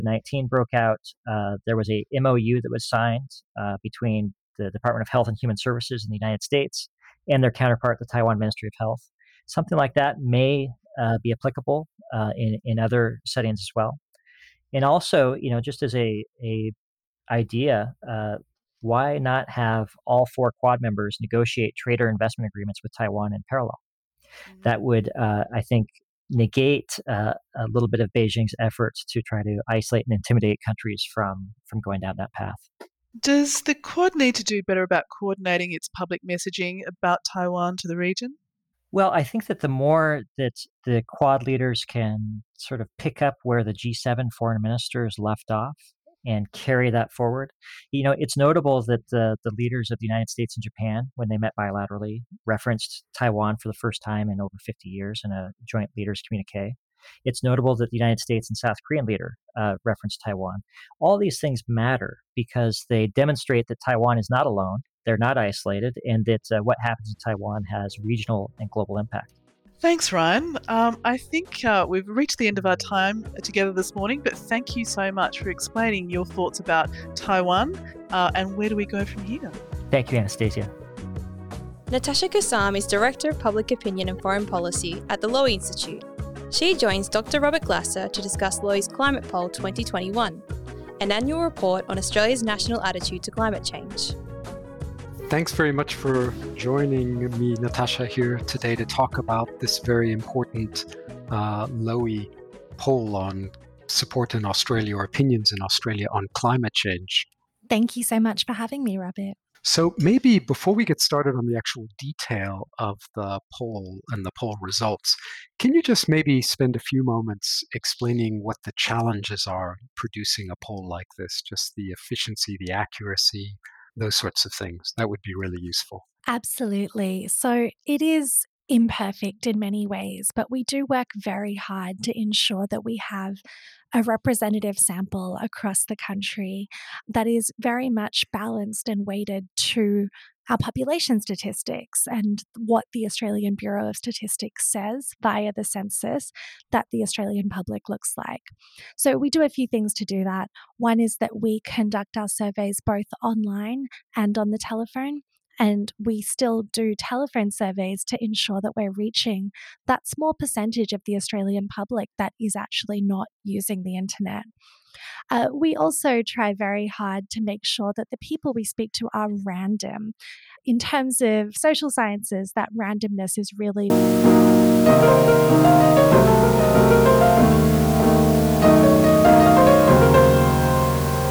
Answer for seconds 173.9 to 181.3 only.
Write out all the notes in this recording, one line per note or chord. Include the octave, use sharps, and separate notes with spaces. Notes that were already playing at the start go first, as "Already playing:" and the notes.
Already playing: A#2 F#3 A#3 D#4
A#2 F#3 A#3 D#4
C3 D#3 A#3 D#4 D#5
A#4
C5
A#4
C3 D#3 A#3 D#4
F5
D#5
C#5
C2 C3 F#3 A3 C5
A4
A#4
D#5
C2 C3 F#3 A3 A#4
A#4
C5
F5
D#2 D#3 A3
D#2 D#3 A3
F#2 D#3 A3 D#4 D#5
C#5
D#5
F#2 D#3 A3 D#4 F5
D#5
F5
C5
C#5
D#2 C#3 F#3 C5
A#4
C5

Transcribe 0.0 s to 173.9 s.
19 broke out, uh, there was a MOU that was signed uh, between the Department of Health and Human Services in the United States and their counterpart, the Taiwan Ministry of Health. Something like that may uh, be applicable uh, in, in other settings as well. And also, you know, just as a, a idea, uh, why not have all four Quad members negotiate trade or investment agreements with Taiwan in parallel? Mm-hmm. That would, uh, I think, negate uh, a little bit of Beijing's efforts to try to isolate and intimidate countries from from going down that path. Does the Quad need to do better about coordinating its public messaging about Taiwan to the region? Well, I think that the more that the Quad leaders can sort of pick up where the G7 foreign ministers left off and carry that forward. You know, it's notable that the, the leaders of the United States and Japan, when they met bilaterally, referenced Taiwan for the first time in over 50 years in a joint leaders communique. It's notable that the United States and South Korean leader uh, referenced Taiwan. All these things matter because they demonstrate that Taiwan is not alone, they're not isolated, and that uh, what happens in Taiwan has regional and global impact. Thanks, Ryan. Um, I think uh, we've reached the end of our time together this morning, but thank you so much for explaining your thoughts about Taiwan uh, and where do we go from here? Thank you, Anastasia. Natasha Kassam is Director of Public Opinion and Foreign Policy at the Lowy Institute. She joins Dr. Robert Glasser to discuss Lowy's Climate Poll 2021, an annual report on Australia's national attitude to climate change. Thanks very much for joining me, Natasha, here today to talk about this very important uh, Lowy poll on support in Australia or opinions in Australia on climate change. Thank you so much for having me, Robert. So, maybe before we get started on the actual detail of the poll and the poll results, can you just maybe spend a few moments explaining what the challenges are producing a poll like this? Just the efficiency, the accuracy, those sorts of things. That would be really useful. Absolutely. So it is imperfect in many ways, but we do work very hard to ensure that we have a representative sample across the country that is very much balanced and weighted to our population statistics and what the Australian Bureau of Statistics says via the census that the Australian public looks like. So we do a few things to do that. One is that we conduct our surveys both online and on the telephone. And we still do telephone surveys to ensure that we're reaching that small percentage of the Australian public that is actually not using the internet. Uh, we also try very hard to make sure that the people we speak to are random. In terms of social sciences, that randomness is really